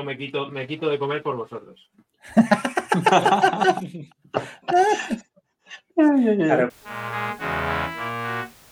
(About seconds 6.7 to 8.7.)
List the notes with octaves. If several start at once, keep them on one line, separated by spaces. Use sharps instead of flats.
A#2 G#3
G#3 G#4
E2 C#3 G#3 F#4
E4
A#2 A#3
F#4